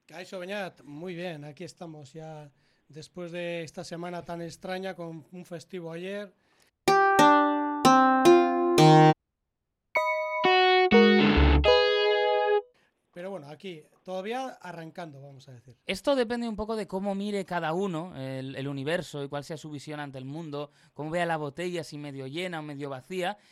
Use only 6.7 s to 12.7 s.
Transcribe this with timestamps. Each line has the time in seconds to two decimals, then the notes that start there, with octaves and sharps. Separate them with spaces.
6.88 G4
7.19 D4
7.85 C4
8.25 F4
8.78 D#3
9.95 D#5 B5 C#7
10.45 F#4
10.92 G#3 F#4 A#4
11.20 F#2 D3
11.37 C#2
11.65 G#4 B4 D#5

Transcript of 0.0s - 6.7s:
Caixo Beñat, muy bien, aquí estamos ya después de esta semana tan extraña con un festivo ayer.